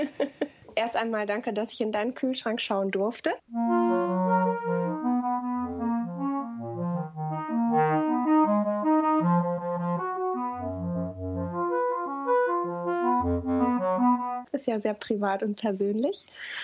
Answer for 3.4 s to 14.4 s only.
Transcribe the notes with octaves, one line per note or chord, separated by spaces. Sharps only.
A#3
F4
F#3
F#3
A#4
A#4
F3
D#4
B3
B3
B3
F2
A#3
F3
C#4
A#3
A#2
F3
D#3
D#3
D#4
A#3
D#3
D#4
B3
D#4
G#3
G#3
D#4
D#4
F3
F3
F3
F3
F#4
F#4
B3
F#2
F3
F#2
F#2
F3
F4
B4
F4
C#4
B4
F4
F3
F4
B3
F2
F2
B3
F#3
B3
B3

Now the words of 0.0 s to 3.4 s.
Erst einmal danke, dass ich in deinen Kühlschrank schauen durfte.